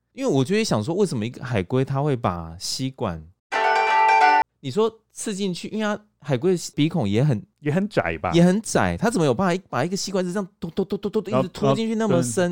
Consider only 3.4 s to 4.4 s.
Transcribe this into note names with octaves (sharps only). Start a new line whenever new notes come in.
A3 D4 G4 G5
F#5
G5
A3 D4 G4
G5
D4 G4 F#5